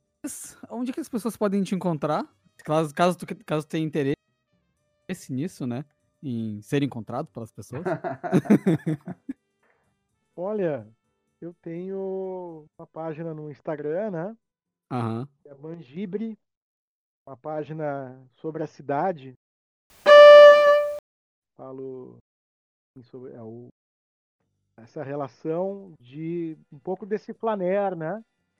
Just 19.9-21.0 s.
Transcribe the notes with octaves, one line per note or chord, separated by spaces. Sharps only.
D5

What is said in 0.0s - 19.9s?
onde que as pessoas podem te encontrar? Caso, caso, tu, caso tenha interesse nisso, né? Em ser encontrado pelas pessoas. Olha, eu tenho uma página no Instagram, né? Uhum. É Mangibre, uma página sobre a cidade.